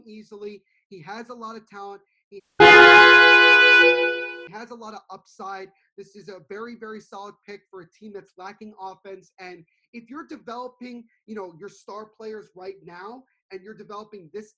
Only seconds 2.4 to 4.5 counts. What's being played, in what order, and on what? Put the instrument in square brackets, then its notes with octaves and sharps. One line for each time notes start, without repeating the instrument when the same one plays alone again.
[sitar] F4 G#4 [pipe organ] B4